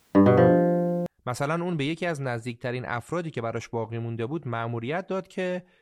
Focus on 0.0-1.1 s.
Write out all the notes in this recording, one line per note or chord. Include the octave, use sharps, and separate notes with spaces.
G2
B2
F3